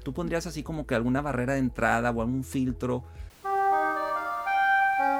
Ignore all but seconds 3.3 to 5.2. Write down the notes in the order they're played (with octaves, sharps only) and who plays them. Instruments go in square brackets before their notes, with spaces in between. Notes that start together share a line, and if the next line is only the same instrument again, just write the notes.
[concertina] G4
D#4
D5
F5
G5
G5
C#4